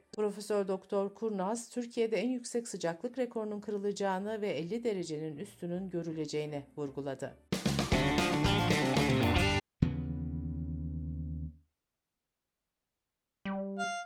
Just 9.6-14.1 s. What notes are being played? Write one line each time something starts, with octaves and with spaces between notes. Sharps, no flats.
D#2 C#3 E3 B3
G3
F5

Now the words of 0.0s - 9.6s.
Profesör Doktor Kurnaz, Türkiye'de en yüksek sıcaklık rekorunun kırılacağını ve 50 derecenin üstünün görüleceğini vurguladı.